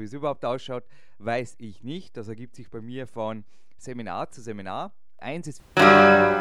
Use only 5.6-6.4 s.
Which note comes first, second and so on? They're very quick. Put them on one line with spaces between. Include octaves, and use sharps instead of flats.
F#3 G2 G3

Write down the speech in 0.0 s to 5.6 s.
es überhaupt ausschaut, weiß ich nicht. Das ergibt sich bei mir von Seminar zu Seminar. Eins ist